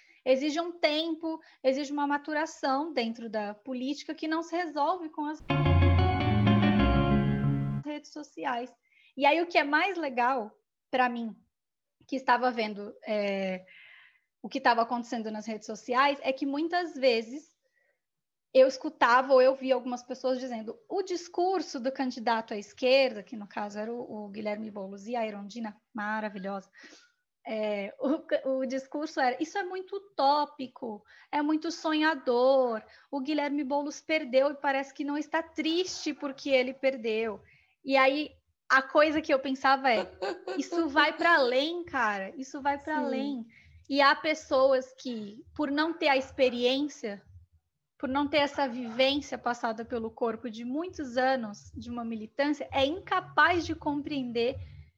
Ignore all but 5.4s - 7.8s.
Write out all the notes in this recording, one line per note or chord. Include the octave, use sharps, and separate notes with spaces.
D3 C#4 F4
F2 C#4 F4
F2 C#4 F4
A2 F#4
A2
D4 F#4
G#3
G#3 C#4 F4
G#3 D4 F#4
B1 C#4 F4
C#3
G#3
G#3
C#3